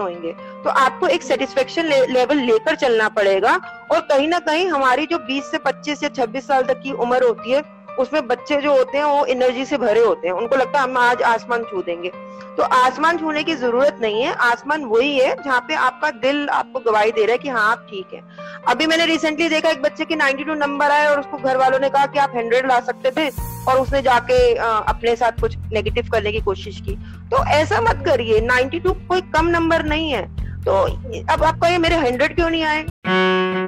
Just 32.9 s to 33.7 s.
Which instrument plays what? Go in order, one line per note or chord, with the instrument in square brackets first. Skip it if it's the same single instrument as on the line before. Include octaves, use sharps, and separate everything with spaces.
[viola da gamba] F#3